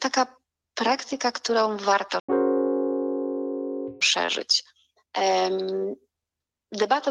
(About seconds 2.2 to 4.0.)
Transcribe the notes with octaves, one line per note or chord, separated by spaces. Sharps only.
C#4 F#4 G#4 A#4 C5